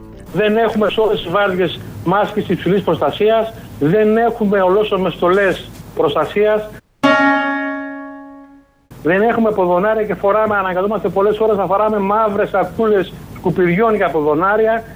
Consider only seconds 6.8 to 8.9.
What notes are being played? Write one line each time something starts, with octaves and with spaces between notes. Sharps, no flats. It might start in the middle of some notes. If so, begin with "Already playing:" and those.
C#4 D#5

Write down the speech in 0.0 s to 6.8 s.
Δεν έχουμε σε όλε τι βάρδιες μάσκες υψηλής προστασίας. Δεν έχουμε ολόσωμες στολές προστασίας.